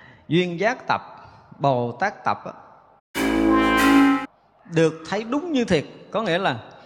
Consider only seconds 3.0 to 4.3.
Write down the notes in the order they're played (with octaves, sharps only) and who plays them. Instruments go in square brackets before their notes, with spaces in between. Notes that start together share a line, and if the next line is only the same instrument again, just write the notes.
[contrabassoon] A1 [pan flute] E4
[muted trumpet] C4
[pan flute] C#4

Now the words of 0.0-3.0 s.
duyên giác tập bồ tát tập á,